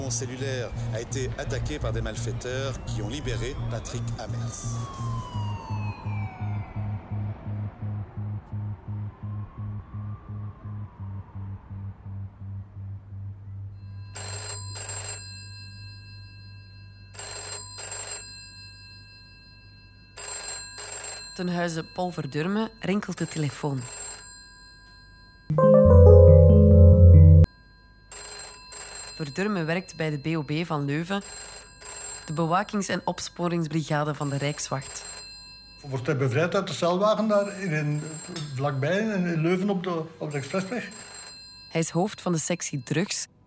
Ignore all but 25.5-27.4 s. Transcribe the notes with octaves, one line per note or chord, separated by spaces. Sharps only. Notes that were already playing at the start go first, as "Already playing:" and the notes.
Already playing: D#3
C5
G#3
D5
F2
B4
F2 G#4
D#3
G#3
F2
F2
D#3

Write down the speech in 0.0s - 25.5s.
Un cellulaire a été attaqué par des malfaiteurs qui ont libéré Patrick Amers. Ten huize Paul Verdurme rinkelt de telefoon.